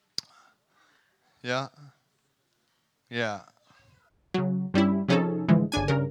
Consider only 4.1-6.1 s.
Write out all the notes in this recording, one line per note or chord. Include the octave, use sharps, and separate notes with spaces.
C#3 F#3
G2 G3 C#4 E4
C3 F3 C#4 D#4 G#4 A4
A2 D3 E3 F3 G#3
G1 C#3 D4 G#5
G2 C#3 A#4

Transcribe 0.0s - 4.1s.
Ja. Ja.